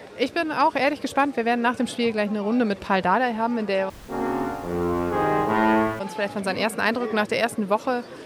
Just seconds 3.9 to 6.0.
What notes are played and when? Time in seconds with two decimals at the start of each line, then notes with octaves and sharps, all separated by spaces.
4.09 C#3 A#3 C4 D4 F#4 G#4
4.63 F2
5.12 C2 G2 D#3 G#3 G#4 C5
5.47 A2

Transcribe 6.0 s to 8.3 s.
uns vielleicht von seinen ersten Eindrücken nach der ersten Woche